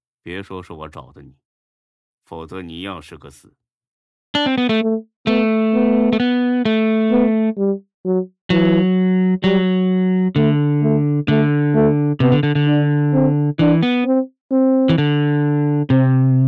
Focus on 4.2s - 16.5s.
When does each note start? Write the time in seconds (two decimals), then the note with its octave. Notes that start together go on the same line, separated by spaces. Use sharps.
4.35 D4
4.46 C4
4.58 B3
4.69 A3
4.81 A3
5.27 A3 B3
5.74 B3
6.13 A3
6.20 B3
6.65 A3
7.12 B3
7.58 G3
8.05 F#3
8.50 E3 F#3
9.43 F#3 G3
10.36 D3 A3
10.83 A3
11.28 D3 A3
11.75 A3
12.20 C3 B3
12.32 D3
12.43 D3
12.55 D3
12.67 D4
13.13 C4
13.59 E3 D4
13.83 B3
14.05 C4
14.52 C4
14.89 E3
14.98 D3
15.90 C3 C4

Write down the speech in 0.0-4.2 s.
别说是我找的你，否则你一样是个死。